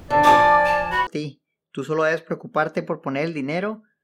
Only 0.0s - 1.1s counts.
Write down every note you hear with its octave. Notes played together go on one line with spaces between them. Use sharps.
D3 D5
F3 G#5 D6
A5
F#4 B5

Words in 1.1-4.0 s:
ti. Tú solo debes preocuparte por poner el dinero.